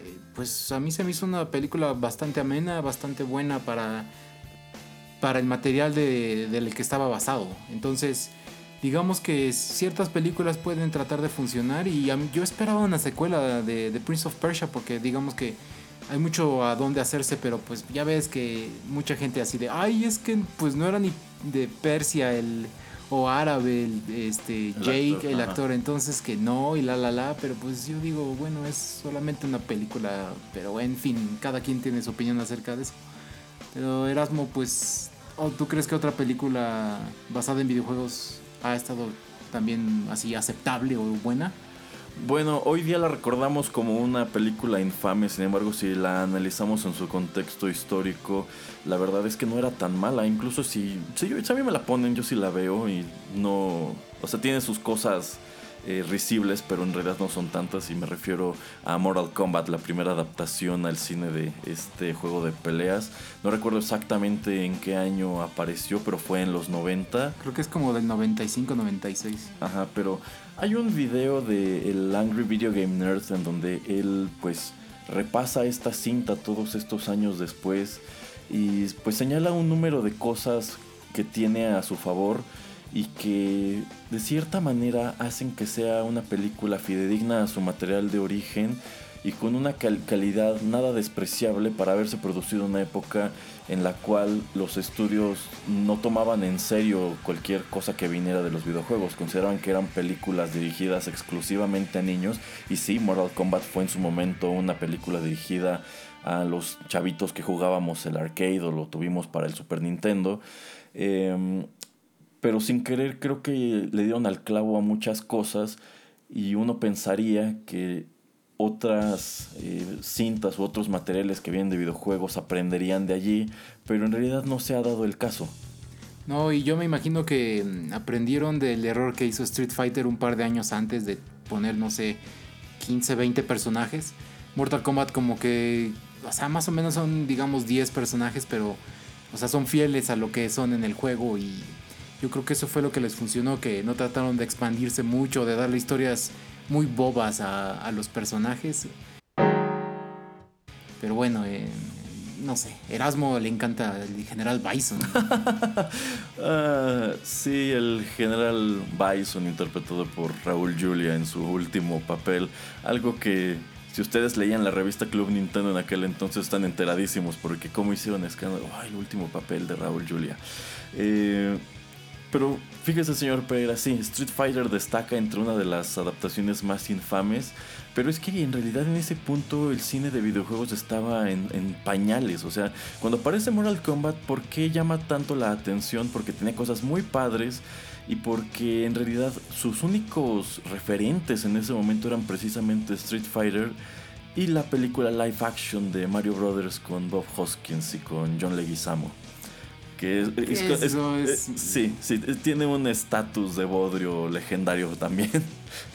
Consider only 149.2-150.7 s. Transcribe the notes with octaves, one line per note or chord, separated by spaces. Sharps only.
D#3 F#3 G#3